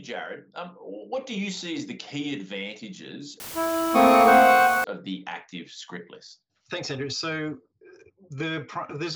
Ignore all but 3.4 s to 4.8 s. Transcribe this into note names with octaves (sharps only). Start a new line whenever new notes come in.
E4
A3 A#3 C4 C#6 D#6
C5 F#5 C#6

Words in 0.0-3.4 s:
Jared. Um, what do you see as the key advantages